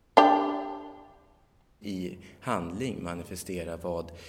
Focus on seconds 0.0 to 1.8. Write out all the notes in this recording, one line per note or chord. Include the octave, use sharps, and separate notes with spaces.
D4 G4